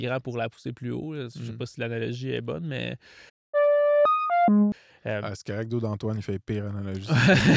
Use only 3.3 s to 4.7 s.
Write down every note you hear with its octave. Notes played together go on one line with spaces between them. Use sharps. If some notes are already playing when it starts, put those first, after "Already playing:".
D5
D#6
F5
G#3